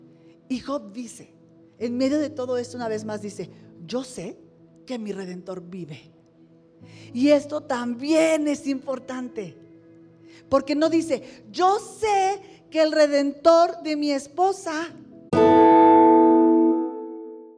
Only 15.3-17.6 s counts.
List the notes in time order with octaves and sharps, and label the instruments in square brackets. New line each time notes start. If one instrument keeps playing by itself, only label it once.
[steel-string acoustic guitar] B3 E4 A4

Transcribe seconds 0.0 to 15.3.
Y Job dice, en medio de todo esto una vez más dice, yo sé que mi redentor vive. Y esto también es importante. Porque no dice, yo sé que el redentor de mi esposa,